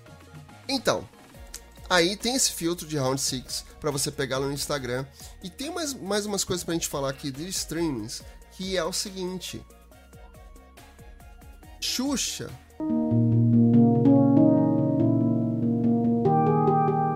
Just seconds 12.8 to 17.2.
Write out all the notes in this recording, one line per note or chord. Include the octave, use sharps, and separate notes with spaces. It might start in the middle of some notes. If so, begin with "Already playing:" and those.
Already playing: D#4
A#3
A#2
A#2
A#3
C#3 A#3
C#3
C#4
C#3
E3 D#4
E3
C#3
A#2 E4
A#3
A#3
A#3
A#3
A#3
D#3 G4
D#3 G#4
D#3 G4
D#3 G4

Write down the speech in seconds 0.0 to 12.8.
Então, aí tem esse filtro de Round 6 para você pegar lá no Instagram. E tem mais, mais umas coisas pra gente falar aqui de streamings, que é o seguinte. Xuxa,